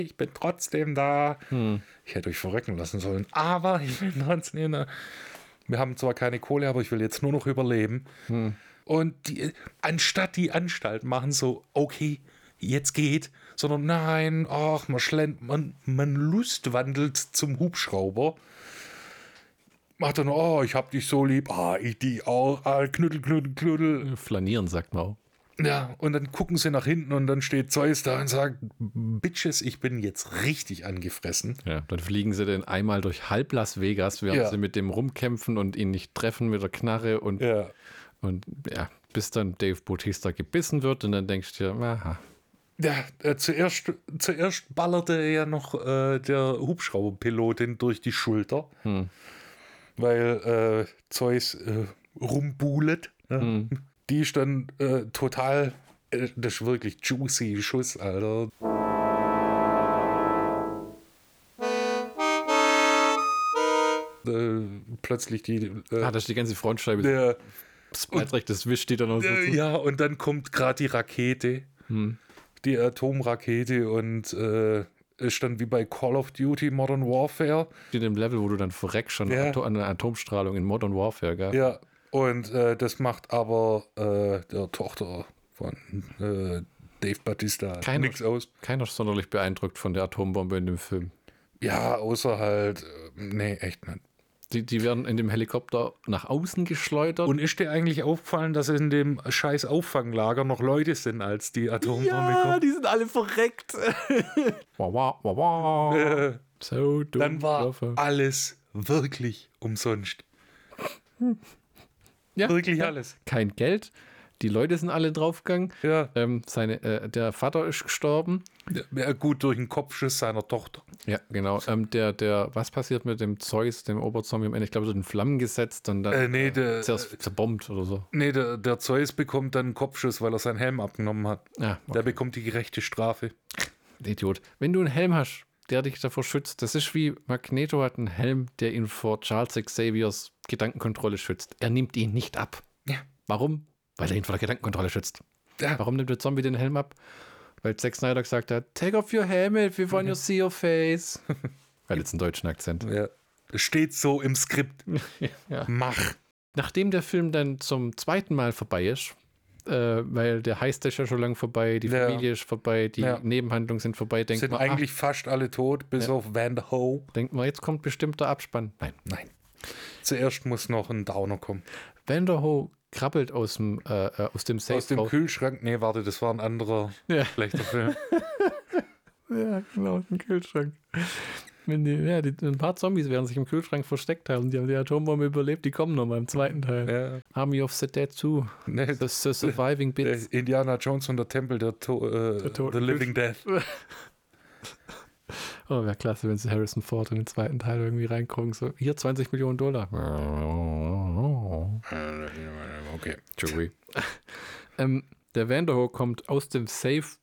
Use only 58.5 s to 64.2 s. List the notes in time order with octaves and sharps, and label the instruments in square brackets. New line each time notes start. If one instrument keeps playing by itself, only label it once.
[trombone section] A1 D#2 G#2 A3 E4
[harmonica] A3 B3
D#4 G4
C#4 D#4 A4
D#6
D#4 A#4 B4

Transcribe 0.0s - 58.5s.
ich bin trotzdem da. Ich hätte euch verrecken lassen sollen, aber ich bin trotzdem da. Wir haben zwar keine Kohle, aber ich will jetzt nur noch überleben. Und die, anstatt die Anstalt machen so, okay, jetzt geht, sondern nein, ach, man schlend, man, man lustwandelt zum Hubschrauber. Macht dann, oh, ich hab dich so lieb, ah, ich die auch, ah, knuddel, knuddel, knuddel. flanieren, sagt man auch. Ja, und dann gucken sie nach hinten und dann steht Zeus da und sagt, Bitches, ich bin jetzt richtig angefressen. Ja, dann fliegen sie dann einmal durch halb Las Vegas, während Ja. sie mit dem rumkämpfen und ihn nicht treffen mit der Knarre und, Ja. und ja, bis dann Dave Bautista gebissen wird und dann denkst du dir, aha, Ja, äh, zuerst, zuerst ballerte ja noch äh, der Hubschrauberpilotin durch die Schulter, weil äh, Zeus äh, rumbuhlet. Ne? Die ist dann äh, total, äh, das ist wirklich juicy Schuss, Alter.